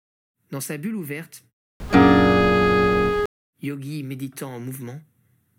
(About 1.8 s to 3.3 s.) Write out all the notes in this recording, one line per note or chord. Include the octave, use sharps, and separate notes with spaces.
F#2 A#2 D4 G#4 F#5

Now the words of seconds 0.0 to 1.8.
Dans sa bulle ouverte,